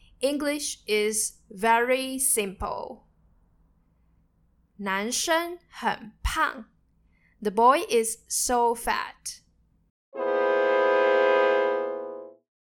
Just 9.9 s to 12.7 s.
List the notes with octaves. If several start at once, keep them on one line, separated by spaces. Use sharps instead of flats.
A#2 B3 E4 G#4 C5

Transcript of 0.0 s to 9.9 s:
English is very simple. 男生很胖。The boy is so fat.